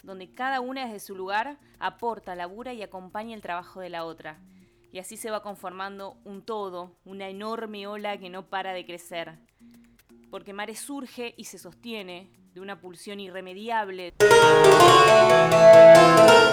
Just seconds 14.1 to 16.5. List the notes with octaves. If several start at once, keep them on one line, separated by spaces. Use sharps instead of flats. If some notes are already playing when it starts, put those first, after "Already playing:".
G#3
A#4
D#3
A3 G4
F#4
F4
D3 F#4
A3
E3
A3
E3
C4 F4
A3
A#4